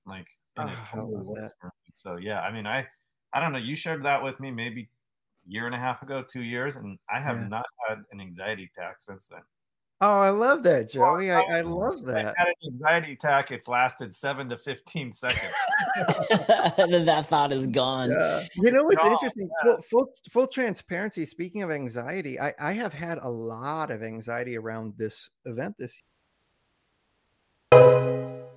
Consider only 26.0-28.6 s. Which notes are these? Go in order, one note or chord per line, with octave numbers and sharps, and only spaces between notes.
C3 C4 G#4 B4 D#5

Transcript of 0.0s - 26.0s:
Like, and it totally works for me. So yeah, I mean, I, I don't know. You shared that with me maybe year and a half ago, two years, and I have yeah. not had an anxiety attack since then. Oh, I love that, Joey. I, I love that. I had an anxiety attack. It's lasted seven to 15 seconds. and then that thought is gone. Yeah. You know what's oh, interesting? Yeah. Full, full, full, transparency. Speaking of anxiety, I, I have had a lot of anxiety around this event this